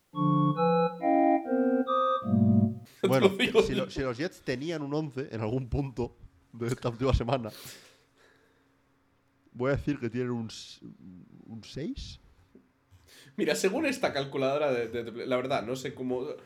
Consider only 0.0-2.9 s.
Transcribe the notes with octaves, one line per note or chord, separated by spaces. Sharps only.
D3 F3 D4 C#6
F3 B4 G#5 E6
C#4 E4 D#5 F5 G5
B3 C4 A#4 C5
C5 D6 D#6
G#2 B2 G3 A3 A#3